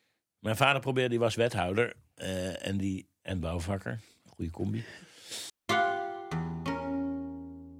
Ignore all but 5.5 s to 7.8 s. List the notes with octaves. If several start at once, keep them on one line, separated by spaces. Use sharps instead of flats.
F4 G4 F5 F#5
E2
C#4 A#4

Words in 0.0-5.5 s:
Mijn vader probeerde, die was wethouder eh, en, die, en bouwvakker. Goede combi.